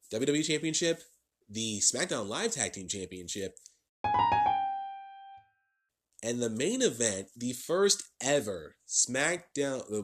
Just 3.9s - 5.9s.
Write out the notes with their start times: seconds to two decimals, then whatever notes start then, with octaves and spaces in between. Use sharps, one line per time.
4.04 G#5
4.14 B5
4.19 A#5
4.32 G#5
4.46 G5